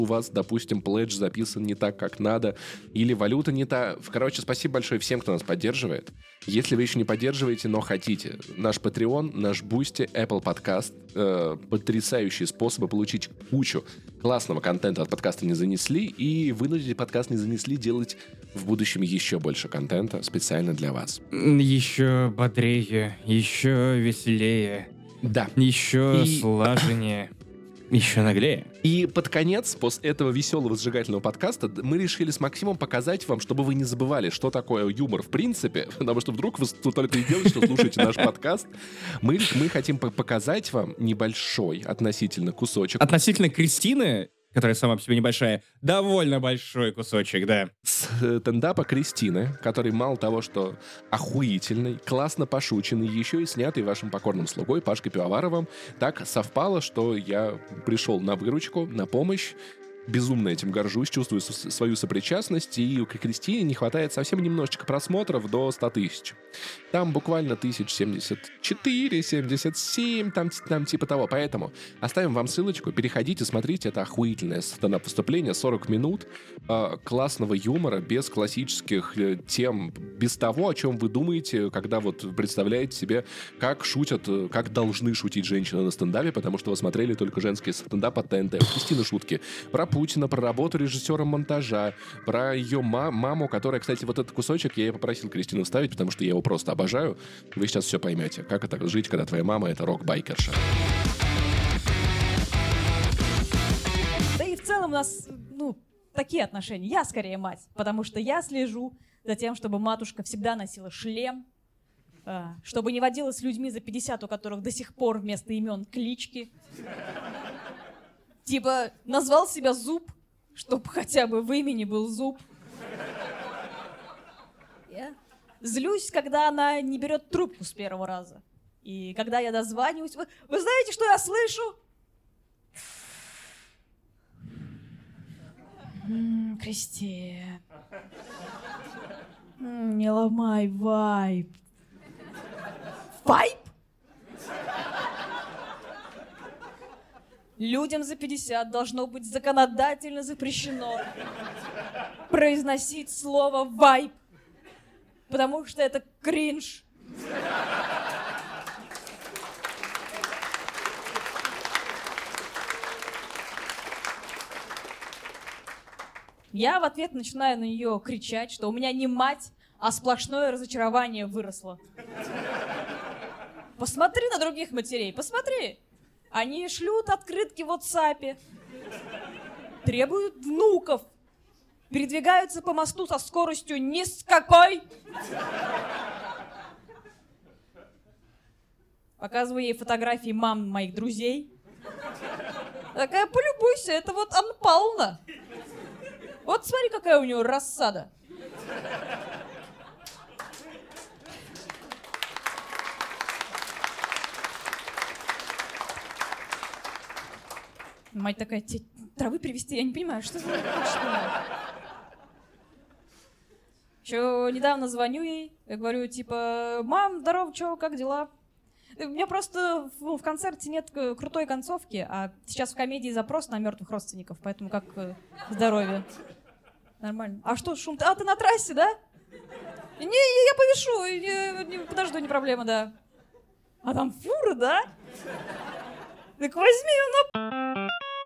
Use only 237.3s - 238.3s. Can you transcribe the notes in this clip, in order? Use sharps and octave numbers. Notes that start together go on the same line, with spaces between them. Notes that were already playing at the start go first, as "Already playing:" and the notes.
A3
C4
G3
F5
C#5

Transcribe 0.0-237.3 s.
у вас, допустим, pledge записан не так, как надо, или валюта не та. Короче, спасибо большое всем, кто нас поддерживает. Если вы еще не поддерживаете, но хотите, наш Patreon, наш Boosty, Apple Podcast, э, потрясающие способы получить кучу классного контента от подкаста не занесли, и вынудить подкаст не занесли делать в будущем еще больше контента специально для вас. Еще бодрее. Еще веселее. Да. Еще И- слаженнее. Еще наглее. И под конец, после этого веселого зажигательного подкаста, мы решили с Максимом показать вам, чтобы вы не забывали, что такое юмор в принципе, потому что вдруг вы тут только и делаете, что слушаете наш подкаст. Мы, мы хотим по- показать вам небольшой относительно кусочек Относительно Кристины, которая сама по себе небольшая, довольно большой кусочек, да. с э, стендапа Кристины, который мало того, что охуительный, классно пошученный, еще и снятый вашим покорным слугой Пашкой Пивоваровым. Так совпало, что я пришел на выручку, на помощь, безумно этим горжусь, чувствую свою сопричастность, и у Кристине не хватает совсем немножечко просмотров до 100 тысяч. Там буквально тысяч 74, 77, там, там типа того. Поэтому оставим вам ссылочку, переходите, смотрите, это охуительное стендап-выступление, 40 минут э, классного юмора, без классических э, тем, без того, о чем вы думаете, когда вот представляете себе, как шутят, э, как должны шутить женщины на стендапе, потому что вы смотрели только женский стендап от ТНТ. У Кристины шутки про Путина, про работу режиссером монтажа, про ее ма- маму, которая, кстати, вот этот кусочек я и попросил Кристину вставить, потому что я его просто обожаю. Вы сейчас все поймете, как это жить, когда твоя мама это рок-байкерша. Да и в целом у нас, ну, такие отношения. Я скорее мать, потому что я слежу за тем, чтобы матушка всегда носила шлем, а, чтобы не водилась с людьми за 50, у которых до сих пор вместо имен клички. Типа, назвал себя Зуб, чтобы хотя бы в имени был Зуб. Злюсь, когда она не берет трубку с первого раза. И когда я дозваниваюсь... Вы, вы знаете, что я слышу? Кристи. Не ломай вайп. Вайп? Людям за 50 должно быть законодательно запрещено произносить слово вайп, потому что это кринж. Я в ответ начинаю на нее кричать, что у меня не мать, а сплошное разочарование выросло. Посмотри на других матерей, посмотри. Они шлют открытки в WhatsApp, требуют внуков, передвигаются по мосту со скоростью ни с какой. Показываю ей фотографии мам моих друзей. Такая, полюбуйся, это вот Анна Павловна. Вот смотри, какая у нее рассада. Мать такая, тебе травы привезти? Я не понимаю, что за Еще недавно звоню ей, я говорю, типа, мам, здорово, чё, как дела? У меня просто в, в концерте нет крутой концовки, а сейчас в комедии запрос на мертвых родственников, поэтому как э, здоровье? Нормально. А что, шум? А, ты на трассе, да? Не, я повешу, не, не, подожду, не проблема, да. А там фура, да? Так возьми ее на